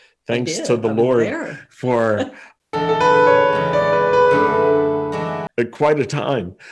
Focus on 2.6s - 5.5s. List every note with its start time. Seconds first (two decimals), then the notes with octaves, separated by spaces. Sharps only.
2.73 E2 D3 G#3 A4
2.89 A4
3.00 B4
3.27 C#5
3.53 E2 C#3 G#3
3.73 D5
3.93 B4
4.13 B4
4.31 F#2 D3 A3 E4 G#4 B4
5.12 E3 G#3 D4 F#4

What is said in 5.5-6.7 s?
quite a time.